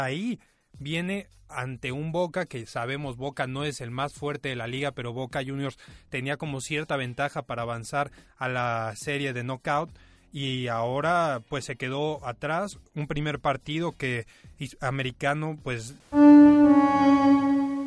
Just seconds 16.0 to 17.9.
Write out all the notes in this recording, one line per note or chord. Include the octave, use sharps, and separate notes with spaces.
D4
C#4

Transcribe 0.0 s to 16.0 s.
ahí viene ante un Boca que sabemos Boca no es el más fuerte de la liga, pero Boca Juniors tenía como cierta ventaja para avanzar a la serie de knockout y ahora pues se quedó atrás. Un primer partido que americano pues